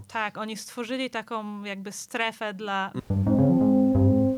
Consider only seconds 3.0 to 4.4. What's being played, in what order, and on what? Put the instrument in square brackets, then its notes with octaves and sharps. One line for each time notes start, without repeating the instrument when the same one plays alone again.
[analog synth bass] G2
[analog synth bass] G#2 [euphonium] C4
[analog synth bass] C#3
F3
G#2
[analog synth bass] G2 [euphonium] C4
[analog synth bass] G#2